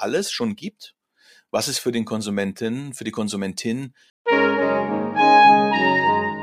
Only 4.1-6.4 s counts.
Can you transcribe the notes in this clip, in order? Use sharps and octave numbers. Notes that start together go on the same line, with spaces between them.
G#2 G#3 C#4 A#4
F#2 C#3 G#3 C#4
G#2 D#3 A#3 D#4
D#3 G#3 C#4 G#5
C#3 G#3 D#4
F#2 C#3 F#3 A#5
F#2 D#3 G#3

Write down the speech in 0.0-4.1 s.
alles, schon gibt, was ist für den Konsumenten, für die Konsumentin,